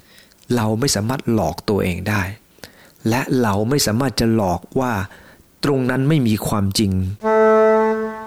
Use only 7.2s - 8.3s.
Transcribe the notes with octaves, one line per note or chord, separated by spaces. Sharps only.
A3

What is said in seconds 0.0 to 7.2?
เราไม่สามารถหลอกตัวเองได้และเราไม่สามารถจะหลอกว่าตรงนั้นไม่มีความจริง